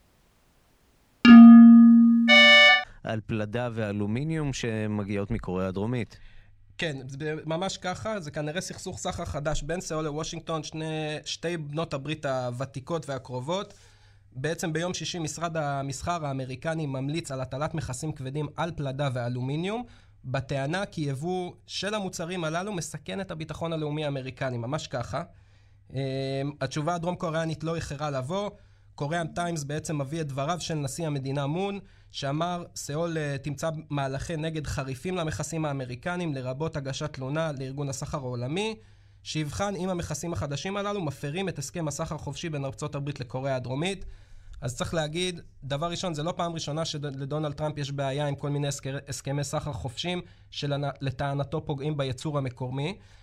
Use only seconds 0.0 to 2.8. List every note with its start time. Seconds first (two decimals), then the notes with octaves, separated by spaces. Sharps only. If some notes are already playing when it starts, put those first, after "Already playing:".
1.25 A#3
2.28 D5 F#5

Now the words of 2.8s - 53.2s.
על פלדה ואלומיניום שמגיעות מקוריאה הדרומית. כן, ממש ככה, זה כנראה סכסוך סחר חדש בין סאול לוושינגטון, שני, שתי בנות הברית הוותיקות והקרובות. בעצם ביום שישי משרד המסחר האמריקני ממליץ על הטלת מכסים כבדים על פלדה ואלומיניום, בטענה כי יבוא של המוצרים הללו מסכן את הביטחון הלאומי האמריקני, ממש ככה. אמ, התשובה הדרום קוריאנית לא איחרה לבוא. קוריאן טיימס בעצם מביא את דבריו של נשיא המדינה מון, שאמר, סיאול אה, תמצה מהלכי נגד חריפים למכסים האמריקנים, לרבות הגשת תלונה לארגון הסחר העולמי, שיבחן אם המכסים החדשים הללו מפרים את הסכם הסחר החופשי בין ארצות הברית לקוריאה הדרומית. אז צריך להגיד, דבר ראשון, זה לא פעם ראשונה שלדונלד טראמפ יש בעיה עם כל מיני הסכמי סחר חופשיים, שלטענתו פוגעים ביצור המקומי.